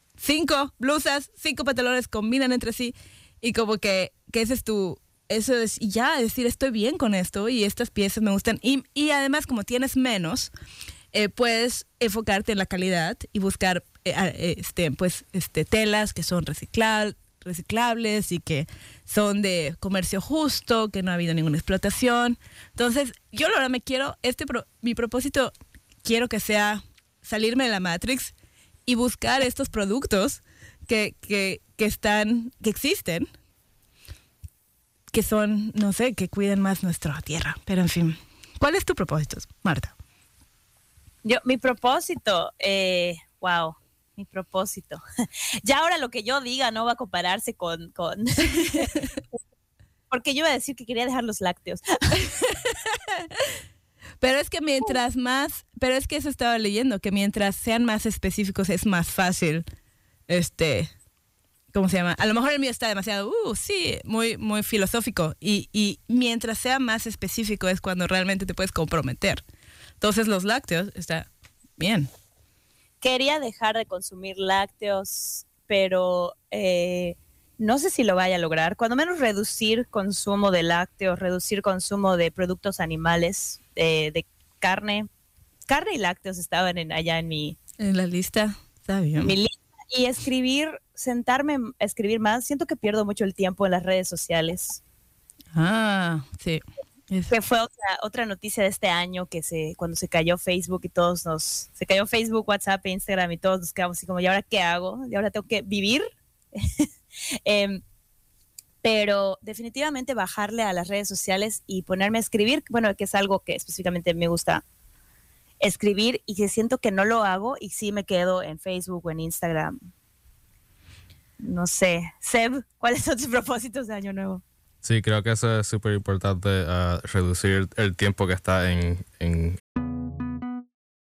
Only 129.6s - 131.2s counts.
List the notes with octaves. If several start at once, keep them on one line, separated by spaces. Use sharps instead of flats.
E2 C#3 B3
B3
B3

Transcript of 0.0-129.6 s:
cinco blusas, cinco pantalones combinan entre sí y como que, que ese es tu, eso es, ya, decir, estoy bien con esto y estas piezas me gustan. Y, y además como tienes menos, eh, puedes enfocarte en la calidad y buscar eh, este, pues, este, telas que son recicla- reciclables y que son de comercio justo, que no ha habido ninguna explotación. Entonces, yo ahora me quiero, este pro- mi propósito, quiero que sea salirme de la Matrix y buscar estos productos que, que, que están, que existen, que son, no sé, que cuiden más nuestra tierra. Pero en fin, ¿cuál es tu propósito, Marta? Yo, mi propósito, eh, wow, mi propósito. ya ahora lo que yo diga no va a compararse con, con porque yo iba a decir que quería dejar los lácteos. Pero es que mientras más, pero es que eso estaba leyendo, que mientras sean más específicos es más fácil, este, ¿cómo se llama? A lo mejor el mío está demasiado, uh, sí, muy, muy filosófico. Y, y mientras sea más específico es cuando realmente te puedes comprometer. Entonces los lácteos está bien. Quería dejar de consumir lácteos, pero eh, no sé si lo vaya a lograr. Cuando menos reducir consumo de lácteos, reducir consumo de productos animales, eh, de carne. Carne y lácteos estaban en, allá en mi, En la lista, está bien. mi lista. Y escribir, sentarme a escribir más. Siento que pierdo mucho el tiempo en las redes sociales. Ah, sí. Que fue otra, otra noticia de este año que se cuando se cayó Facebook y todos nos se cayó Facebook, WhatsApp, Instagram y todos nos quedamos así como ¿y ahora qué hago? ¿Y ahora tengo que vivir? Em, pero definitivamente bajarle a las redes sociales y ponerme a escribir, bueno, que es algo que específicamente me gusta escribir y que siento que no lo hago y sí me quedo en Facebook o en Instagram. No sé. Seb, ¿cuáles son tus propósitos de año nuevo? Sí, creo que eso es súper importante, ah, reducir el tiempo que está en, en-